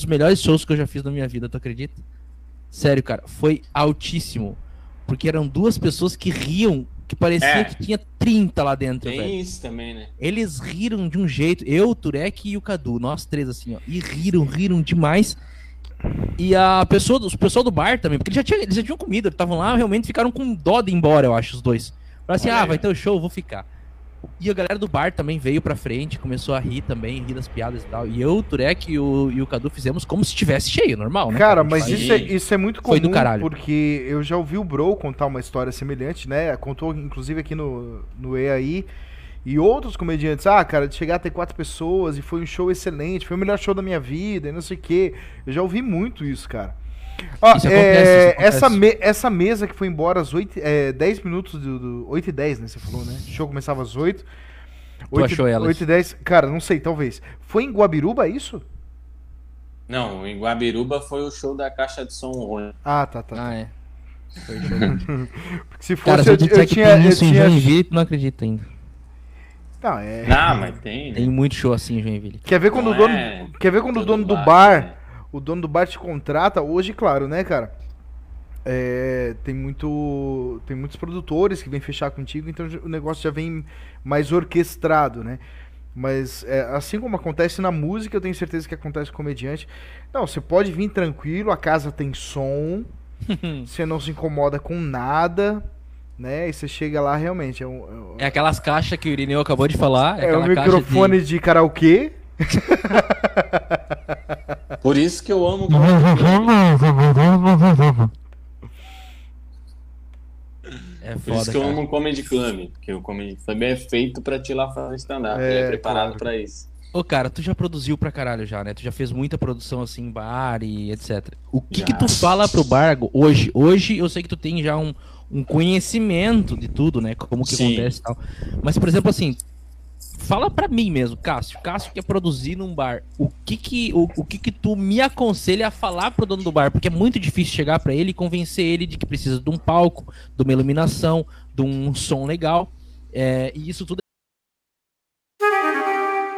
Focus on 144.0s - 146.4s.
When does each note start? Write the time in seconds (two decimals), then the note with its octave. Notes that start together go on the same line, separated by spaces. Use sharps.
145.40 G#4
145.51 G4
145.62 D#4
145.73 C#4
145.84 G4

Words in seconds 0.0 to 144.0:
dos melhores shows que eu já fiz na minha vida, tu acredita? Sério, cara, foi altíssimo. Porque eram duas pessoas que riam, que parecia É. que tinha 30 lá dentro, velho. Tem isso também, né? Eles riram de um jeito, eu, o Turek e o Cadu, nós três assim, ó. E riram, riram demais. E a pessoa, os pessoal do bar também, porque eles já, tinham, eles já tinham comido, eles estavam lá, realmente ficaram com dó de ir embora, eu acho, os dois. Falaram assim, Olha ah, aí. vai ter o show, eu vou ficar. E a galera do bar também veio pra frente, começou a rir também, rir das piadas e tal. E eu, o Turek e o, e o Cadu fizemos como se estivesse cheio, normal, né? Cara, mas isso é, isso é muito Foi do comum, caralho. porque eu já ouvi o Bro contar uma história semelhante, né? Contou, inclusive, aqui no, no EAI. E outros comediantes, ah, cara, de chegar a ter quatro pessoas e foi um show excelente, foi o melhor show da minha vida e não sei o quê. Eu já ouvi muito isso, cara. Ó, Isso é, acontece, isso acontece. essa, me- essa mesa que foi embora às 8, é, 10 minutos do, do 8 e 10, né? Você falou, né? O show começava às 8. Tu achou elas? 8 e 10, cara, não sei, talvez. Foi em Guabiruba isso? Não, em Guabiruba foi o show da caixa de som ruim. Ah, tá, tá. Ah, é. Foi show. Porque se fosse, Cara, se eu eu, eu que tinha. tem Eu isso em tinha Joinville, tu não acredita ainda. não, é. Não, mas tem, né? Tem muito show assim em Joinville. Quer ver quando Não o dono, é quer ver quando o dono do bar, bar, né? O dono do bar te contrata hoje, claro, né, cara? É, tem muito, tem muitos produtores que vêm fechar contigo, então o negócio já vem mais orquestrado, né? Mas é, assim como acontece na música, eu tenho certeza que acontece com comediante. Não, você pode vir tranquilo, a casa tem som, você não se incomoda com nada, né? E você chega lá realmente é um, é um- É aquelas caixas que o Irineu acabou de falar. É, é um microfone de karaokê. Por isso que eu amo. É Por foda, isso que eu cara. amo o Comedy Club. Porque o Comedy Club é feito pra te ir lá fazer stand-up. É, Ele é preparado claro. pra isso. Ô, cara, tu já produziu pra caralho já, né? Tu já fez muita produção assim em bar e etc. O que Já. que tu fala pro bar hoje? Hoje eu sei que tu tem já um, um conhecimento de tudo, né? Como que Sim. acontece e tal. Mas, por exemplo, assim, fala pra mim mesmo, Cássio. Cássio quer produzir num bar. O que que, o, o que que tu me aconselha a falar pro dono do bar? Porque é muito difícil chegar pra ele e convencer ele de que precisa de um palco, de uma iluminação, de um som legal. É, e isso tudo